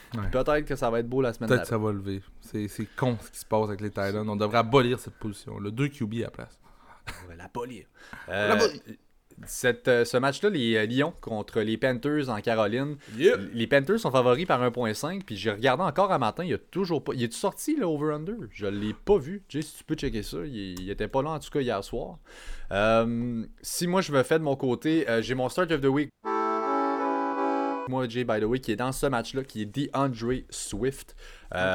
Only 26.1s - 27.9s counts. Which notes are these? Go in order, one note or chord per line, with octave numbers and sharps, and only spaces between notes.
A3 E4 G4 A4
C#4 E4 G4
C#4 E4 G4 B4
C#4 E4 G4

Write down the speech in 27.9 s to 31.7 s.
moi, Jay, by the way, qui est dans ce match-là, qui est DeAndre Swift.